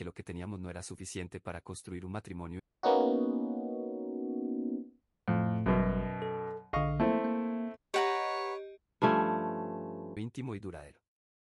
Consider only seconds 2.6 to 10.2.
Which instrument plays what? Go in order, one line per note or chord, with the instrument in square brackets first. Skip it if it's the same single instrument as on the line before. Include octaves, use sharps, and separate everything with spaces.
[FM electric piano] A#3 B3 C#4 D#4 F#4
[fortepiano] F2 [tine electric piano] A2 A3
[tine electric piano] G#1 G3 [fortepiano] F#2 B2
[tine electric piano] A4
[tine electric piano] A#1 D3 [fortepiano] D#5 F5 C#6
[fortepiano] A3 C4 E4 [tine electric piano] A#3
[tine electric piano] A#3
[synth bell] G4 D#5 [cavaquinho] B4 F#5 A#5 [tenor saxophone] C#5
[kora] G2 F3 A3 C#4